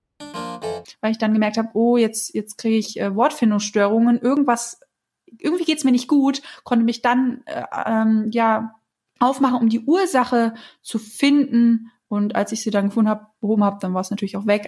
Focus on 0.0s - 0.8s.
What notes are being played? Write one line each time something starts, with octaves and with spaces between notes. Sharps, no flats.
D4
F3 A#3 D4
F2 E3 A4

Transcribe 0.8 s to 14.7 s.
weil ich dann gemerkt habe, oh, jetzt, jetzt kriege ich äh, Wortfindungsstörungen, irgendwas, irgendwie geht's mir nicht gut, konnte mich dann äh, ähm, ja aufmachen, um die Ursache zu finden. Und als ich sie dann gefunden habe, behoben habe, dann war es natürlich auch weg.